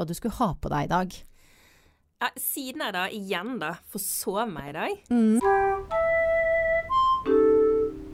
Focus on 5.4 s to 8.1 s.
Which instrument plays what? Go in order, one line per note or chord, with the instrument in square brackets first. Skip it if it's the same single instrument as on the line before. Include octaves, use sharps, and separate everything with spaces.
[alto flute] G4 [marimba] B5 C6 G#6
[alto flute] E5 [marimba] A5 E6
[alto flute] C6
[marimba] C#4 D#4 G4 [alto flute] A4